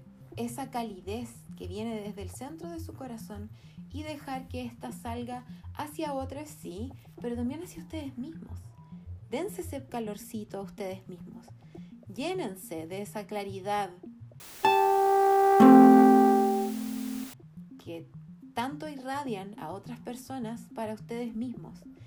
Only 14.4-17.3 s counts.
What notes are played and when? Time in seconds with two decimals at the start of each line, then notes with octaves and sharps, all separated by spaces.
14.65 G4 A5
15.60 A3 C4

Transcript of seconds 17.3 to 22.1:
que tanto irradian a otras personas para ustedes mismos.